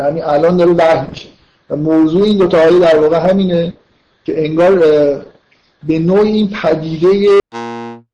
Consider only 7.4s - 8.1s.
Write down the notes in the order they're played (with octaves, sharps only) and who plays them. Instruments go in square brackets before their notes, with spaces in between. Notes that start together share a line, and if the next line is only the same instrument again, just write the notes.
[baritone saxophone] A#2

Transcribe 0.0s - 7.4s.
یعنی الان داره وحی میشه. و موضوع این دو تا در واقع همینه که انگار به نوع این پدیده